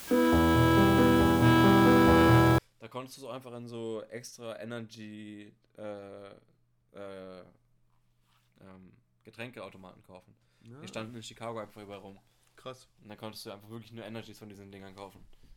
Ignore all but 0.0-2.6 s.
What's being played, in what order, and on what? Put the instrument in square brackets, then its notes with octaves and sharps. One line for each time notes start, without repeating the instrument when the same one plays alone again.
[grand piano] B3 [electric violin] E4
[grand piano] E2
B2
G3
B3
E2
[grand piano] B2 [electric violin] E4
[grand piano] G3
B3
E2
B2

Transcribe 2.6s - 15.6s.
Da konntest du so einfach in so extra Energy äh, äh, ähm, Getränkeautomaten kaufen. Ja. Die standen in Chicago einfach überall rum. Krass. Und dann konntest du einfach wirklich nur Energies von diesen Dingern kaufen.